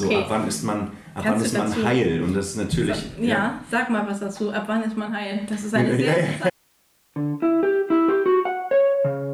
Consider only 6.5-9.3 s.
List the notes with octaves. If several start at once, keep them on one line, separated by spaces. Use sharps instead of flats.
D3
E4
G4
E4
G4
F#4
F#5
C#5
C#3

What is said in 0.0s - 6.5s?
So, ab wann ist man, ab wann ist man heil? Und das ist natürlich. Ja, ja, sag mal was dazu. Ab wann ist man heil? Das ist eine sehr,